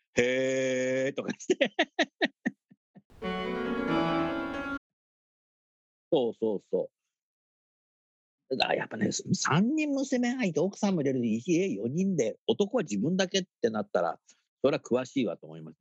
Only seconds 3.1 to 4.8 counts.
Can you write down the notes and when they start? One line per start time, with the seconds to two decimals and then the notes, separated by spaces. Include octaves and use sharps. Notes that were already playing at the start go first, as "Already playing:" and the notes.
3.22 F#3 A3
3.45 B3
3.55 A#3
3.65 C#4
3.77 C#4
3.88 E3 D4
3.98 C#4
4.08 C4
4.18 C#4
4.54 C#4